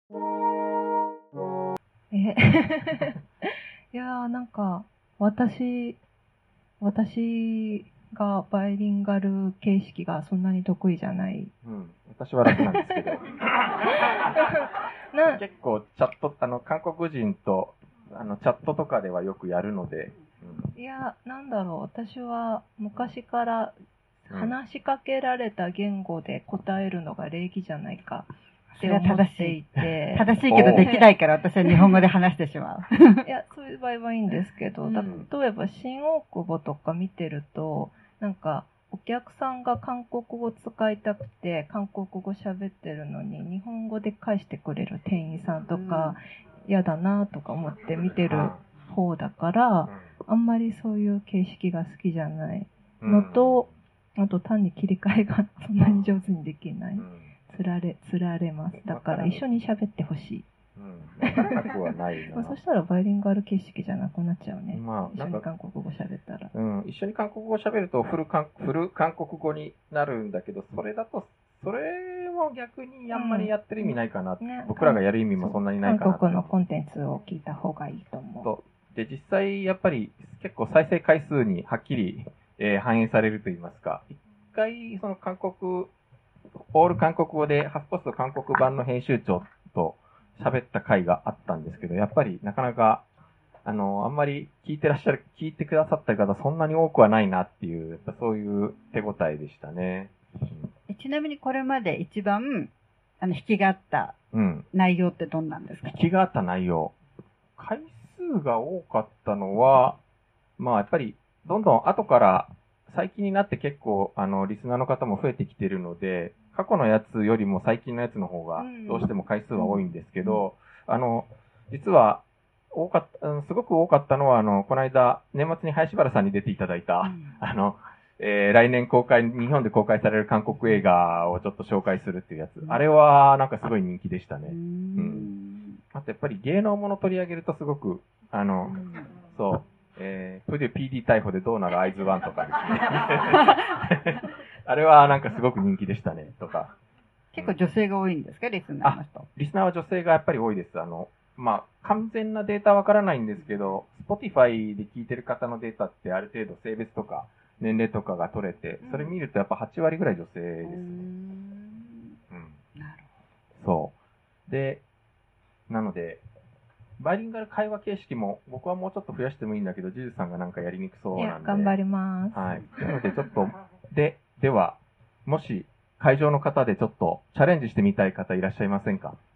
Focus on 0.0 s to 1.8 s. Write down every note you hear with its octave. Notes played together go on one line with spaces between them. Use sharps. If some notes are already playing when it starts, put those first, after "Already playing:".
G#3 D#4 A#4
C#3 F#3 C#4 F#4 A#4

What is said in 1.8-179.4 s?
え？いやーなんか、私、私がバイリンガル形式がそんなに得意じゃない。うん。私は楽なんですけど。な、結構、チャット、あの、韓国人と、あの、チャットとかではよくやるので、いや、なんだろう、私は昔からうん話しかけられた言語で答えるのが礼儀じゃないかっそれは正してい。正しいけどできないから私は日本語で話してしまう。いや、そういう場合はいいんですけど、うん例えば新大久保とか見てると、なんか、お客さんが韓国語使いたくて、韓国語喋ってるのに、日本語で返してくれる店員さんとか、嫌だなとか思って見てる方だから、あんまりそういう形式が好きじゃない。うん。のと、あと単に切り替えがそんなに上手にできない。うん。つられ、つられます。だから一緒に喋ってほしい。うん。なくはないな まあ、。そしたらバイリンガル形式じゃなくなっちゃうね。まあ一緒になんか韓国語喋ったら。うん、一緒に韓国語を喋るとフル韓、フル韓国語になるんだけど、それだと、それも逆にあんまりやってる意味ないかな、ね僕らがやる意味もそんなにないかな韓国のコンテンツを聞いた方がいいと思う。と。で、実際、やっぱり結構再生回数にはっきり、えー反映されると言いますか、一回、その韓国、オール韓国語で、ハフポスト韓国版の編集長と喋った回があったんですけど、やっぱりなかなか、あの、あんまり聞いてらっしゃる、聞いてくださった方そんなに多くはないなっていう、そういう手応えでしたね。えちなみにこれまで一番、あの、引きがあったうん。内容ってどんなんですか？引きがあった内容。回数が多かったのは、まあやっぱり、どんどん後から、最近になって結構、あの、リスナーの方も増えてきてるので、過去のやつよりも最近のやつの方がうん、どうしても回数は多いんですけど、あの、実は、多かった、うんすごく多かったのは、あの、この間、年末に林原さんに出ていただいた、あの、えー来年公開、日本で公開される韓国映画をちょっと紹介するっていうやつ。あれは、なんかすごい人気でしたね。うん。あとやっぱり芸能もの取り上げるとすごく、あの、そう、えー、プデュ PD 逮捕でどうなるアイズワンとかですね。あれはなんかすごく人気でしたね、とか。結構女性が多いんですか、リスナーの人？リスナーは女性がやっぱり多いです。あの、まあ、完全なデータはわからないんですけど、Spotify で聞いてる方のデータってある程度性別とか 年齢とかが取れて、それ見るとやっぱ8割ぐらい女性です。うーんうん。なるそう。で、なので、バイリンガル会話形式も僕はもうちょっと増やしてもいいんだけど、ジュジュさんがなんかやりにくそうなん、で。頑張ります。はい。なのでちょっと、で、では、もし会場の方でちょっとチャレンジしてみたい方いらっしゃいませんか